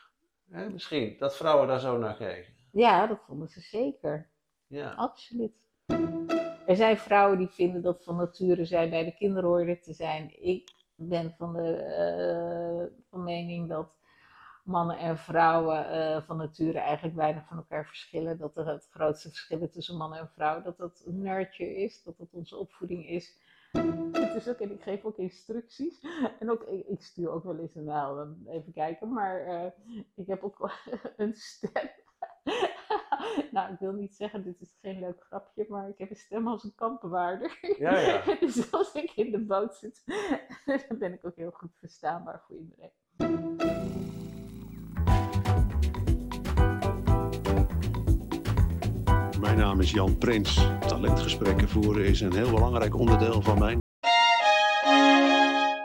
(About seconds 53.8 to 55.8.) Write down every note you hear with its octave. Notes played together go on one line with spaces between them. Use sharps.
F5 A#5
D#5 G#5
C#4 F4 G#4 D#5 G#5
D#5 G#5